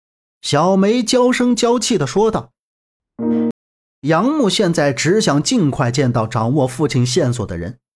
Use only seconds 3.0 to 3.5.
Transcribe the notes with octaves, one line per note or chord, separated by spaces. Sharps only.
A#2 A#3 D#4